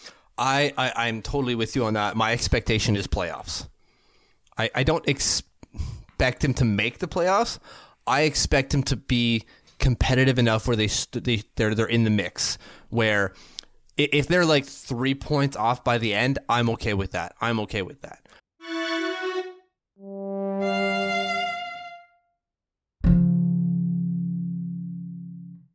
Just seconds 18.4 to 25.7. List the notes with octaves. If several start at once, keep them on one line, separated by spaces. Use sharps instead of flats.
E4 C#6 F#6 A6
F#4
G3
F5
C#3 F3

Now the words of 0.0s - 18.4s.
I, I I'm totally with you on that. My expectation is playoffs. I I don't expect him to make the playoffs. I expect him to be competitive enough where they st- they they're they're in the mix. Where if they're like three points off by the end, I'm okay with that. I'm okay with that.